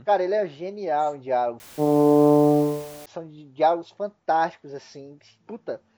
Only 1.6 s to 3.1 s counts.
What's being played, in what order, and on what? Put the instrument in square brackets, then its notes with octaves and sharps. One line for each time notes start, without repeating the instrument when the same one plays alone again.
[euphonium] D3